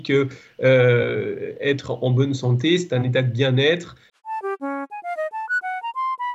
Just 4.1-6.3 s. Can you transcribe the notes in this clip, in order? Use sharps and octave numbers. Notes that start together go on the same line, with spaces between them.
A5
G4
C#4
G#5
F5
D#5
A5
F#6
F#5
A#5
C6
B5